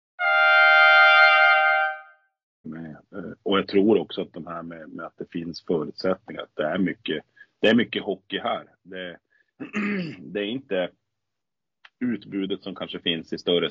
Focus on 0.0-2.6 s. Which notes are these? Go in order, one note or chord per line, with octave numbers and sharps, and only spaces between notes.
D#5 F5 G5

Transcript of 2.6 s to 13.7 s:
med. Eh, och jag tror också att de här med, med, att det finns förutsättningar, att det är mycket, det är mycket hockey här. Det, det är inte utbudet som kanske finns i större